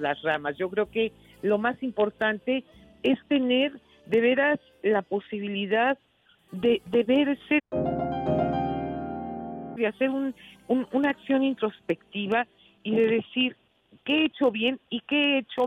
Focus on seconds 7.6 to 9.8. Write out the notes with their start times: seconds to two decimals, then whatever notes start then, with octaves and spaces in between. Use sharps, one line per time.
7.72 D#2 C#3 F3 C4 D#5
7.86 F5
7.99 F5
8.12 G5
8.26 D#2 C#3 F3 C4 D#5
8.39 F5
8.53 G5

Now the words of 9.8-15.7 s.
de hacer un, una acción introspectiva y de decir qué he hecho bien y qué he hecho